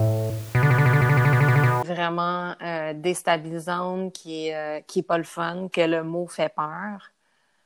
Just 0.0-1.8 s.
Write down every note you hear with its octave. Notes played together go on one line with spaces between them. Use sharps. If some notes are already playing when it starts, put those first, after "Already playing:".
Already playing: A2
B2
D3
B2
D3
B2
D3
B2
D3
B2
D3
B2
D3
B2
D3
B2